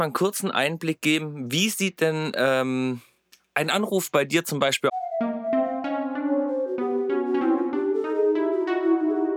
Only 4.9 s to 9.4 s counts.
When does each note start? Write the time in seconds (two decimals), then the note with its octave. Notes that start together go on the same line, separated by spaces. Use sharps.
4.91 F#5
5.01 F5
5.11 E5
5.21 A#3 D#5
5.42 E5
5.53 C4
5.63 F5
5.84 C#4 D#5
6.15 D4
6.26 C#5
6.47 C5
6.67 F#4
6.78 B3 G4
7.09 C#4 F#4
7.26 F#4
7.34 C#4
7.41 C4 E4
7.57 F4
7.73 D4 G4
7.94 A4
8.04 D#4
8.15 G#4
8.35 E4 G4
8.52 F#4
8.67 F4 F#4
8.83 E4
8.99 D#4
9.09 G#4
9.15 G4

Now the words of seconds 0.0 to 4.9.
einen kurzen Einblick geben. Wie sieht denn. Ähm, ein Anruf bei dir zum Beispiel